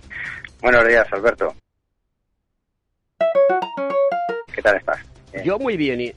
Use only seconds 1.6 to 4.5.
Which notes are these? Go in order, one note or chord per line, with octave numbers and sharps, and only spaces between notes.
E5
C#5
F#4
A#5
C#4
C#5
F5
A#4